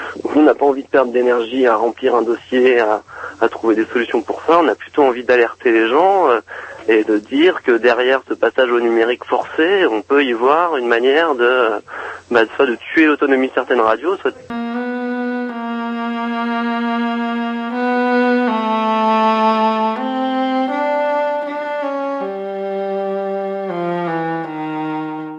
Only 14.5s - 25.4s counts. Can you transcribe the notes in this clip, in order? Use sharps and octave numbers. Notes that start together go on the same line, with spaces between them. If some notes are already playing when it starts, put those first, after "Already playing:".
Already playing: A#3
B3
A#3
B3
A3
C4
D4
D4
C#4
G3
F3
E3
D#3